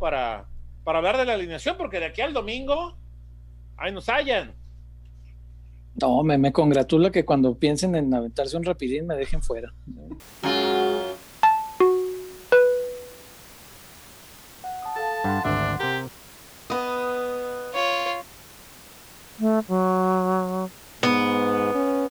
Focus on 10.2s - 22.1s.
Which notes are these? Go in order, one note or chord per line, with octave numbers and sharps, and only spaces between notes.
F#2 G#3 F4 F#4
A5
F#4
B4
F#5
A5 D#6
A4 F5 A5
G2 F#5 C6
G#1 D2 D4 E5
C3 G4 A#4
B3 D#5
F4 C#5
A3
F#3
G#2 B3
C#4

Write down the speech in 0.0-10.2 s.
Para para hablar de la alineación, porque de aquí al domingo, ahí nos hallan. No, me, me congratula que cuando piensen en aventarse un rapidín me dejen fuera.